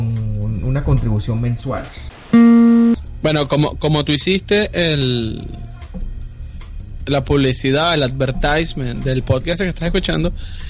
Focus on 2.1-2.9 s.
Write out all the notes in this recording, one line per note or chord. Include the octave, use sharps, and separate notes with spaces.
A#3